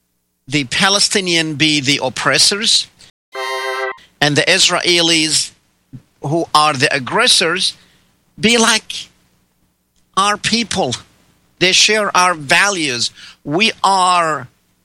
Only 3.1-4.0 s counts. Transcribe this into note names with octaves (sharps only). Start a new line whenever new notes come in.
G4 C5 E5 A#5 C6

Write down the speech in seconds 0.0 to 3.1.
the Palestinian be the oppressors